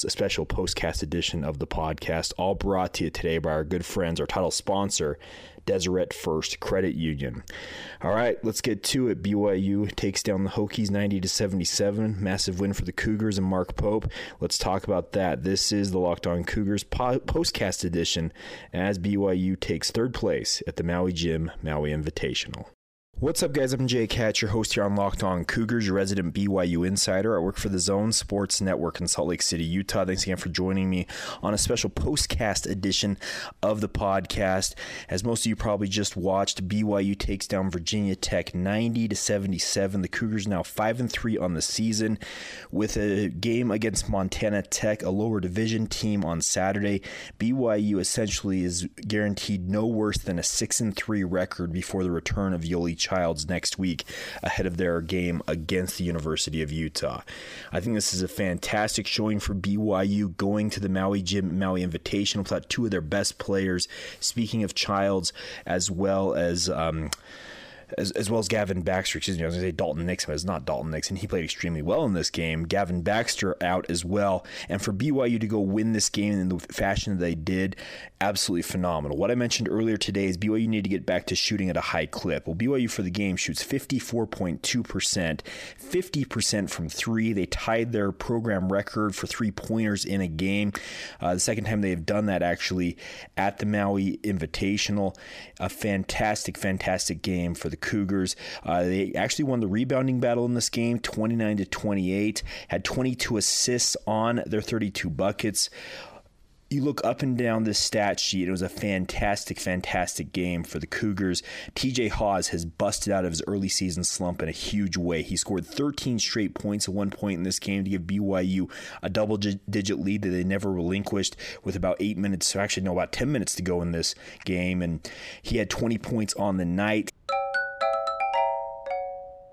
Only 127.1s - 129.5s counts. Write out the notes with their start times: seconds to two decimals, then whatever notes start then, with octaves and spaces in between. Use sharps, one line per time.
127.29 C#5 G5 E6
127.54 F#6
127.81 C#5 E5 G5 E6
127.93 E6
128.07 E6
128.20 G5
128.34 C#5 E5 G5 A#5
128.86 C#5 F#5